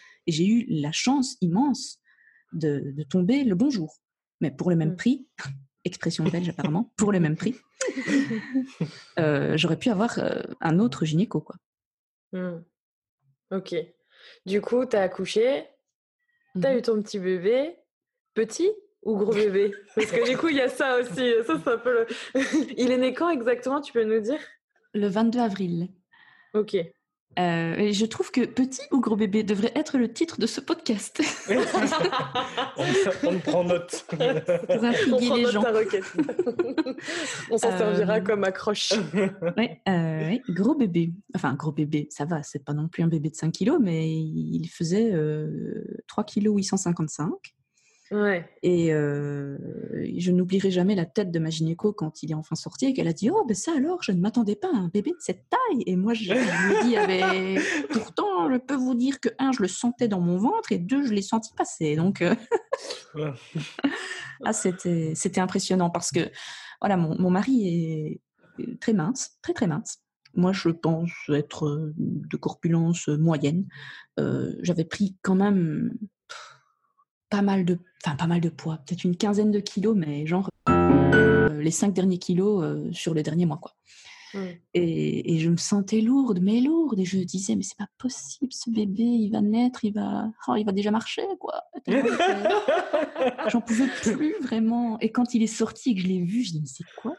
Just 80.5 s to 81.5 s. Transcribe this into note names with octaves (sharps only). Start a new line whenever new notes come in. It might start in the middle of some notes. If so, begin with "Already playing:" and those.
F2 E6
C#3
A3 F#6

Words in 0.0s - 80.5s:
Et j'ai eu la chance immense de, tomber le bon jour. Mais pour le même hmm. prix, expression belge apparemment, pour le même prix, euh, j'aurais pu avoir euh, un autre gynéco, quoi. Hmm. Ok. Du coup, tu as accouché, tu as mhm. eu ton petit bébé, petit? Ou gros bébé Parce que du coup, il y a ça aussi. Ça, ça peut il est né quand exactement Tu peux nous dire? Le 22 avril. Ok. Euh, je trouve que Petit ou Gros Bébé devrait être le titre de ce podcast. on, prend note. Pour intriguer on les gens. on s'en servira euh, comme accroche. Euh, Gros Bébé. Enfin, Gros Bébé, ça va, c'est pas non plus un bébé de 5 kilos, mais il faisait 3 kilos 855. Et euh, je n'oublierai jamais la tête de ma gynéco quand il est enfin sorti et qu'elle a dit Oh, ben ça alors, je ne m'attendais pas à un bébé de cette taille. Et moi, je, lui dis ah ben, Pourtant, je peux vous dire que, un, je le sentais dans mon ventre et deux, je l'ai senti passer. Donc, euh, ah, c'était, c'était impressionnant parce que, voilà, mon, mon mari est très mince, très très mince. Moi, je pense être de corpulence moyenne. Euh, j'avais pris quand même pas mal de, enfin pas mal de poids, peut-être une quinzaine de kilos, mais genre